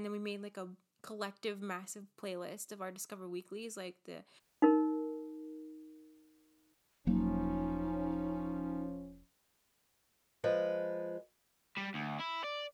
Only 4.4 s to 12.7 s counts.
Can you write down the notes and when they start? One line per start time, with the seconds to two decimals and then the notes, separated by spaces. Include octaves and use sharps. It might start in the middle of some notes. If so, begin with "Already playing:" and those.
4.62 D#4 A#4
7.07 E1 F3 F#3 A#3 C#4 D#4
10.44 F3 G#3 B4
11.78 G3
11.95 D2
12.21 E4
12.44 D5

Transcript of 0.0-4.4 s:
then we made like a collective massive playlist of our discover weeklies like the